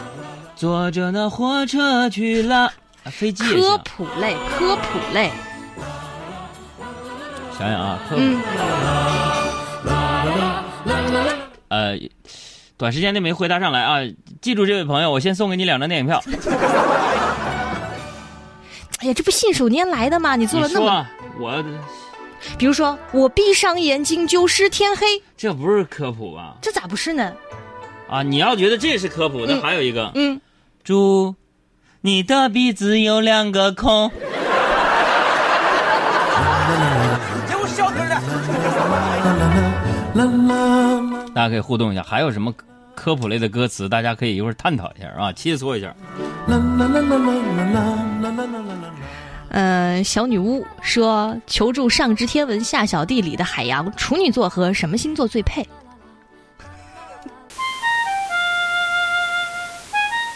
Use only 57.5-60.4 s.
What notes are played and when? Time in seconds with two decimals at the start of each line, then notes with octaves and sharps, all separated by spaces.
57.58 C6
57.81 A#5
58.05 G5
58.29 F5
59.93 G#5
60.10 A#5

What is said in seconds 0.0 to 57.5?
坐着那火车去了，啊飞机也科。普类，科普类，想想啊，科普。嗯，短时间内没回答上来啊！记住这位朋友，我先送给你两张电影票。哎呀，这不信手拈来的吗？你做了那么，我比如说我闭上眼睛就是天黑，这不是科普吧？这咋不是呢？啊，你要觉得这是科普，那嗯还有一个，嗯，猪你的鼻子有两个孔。有小哥的。大家可以互动一下，还有什么科普类的歌词？大家可以一会儿探讨一下啊，切磋一下。呃，小女巫说求助上知天文下晓地理的海洋，处女座和什么星座最配？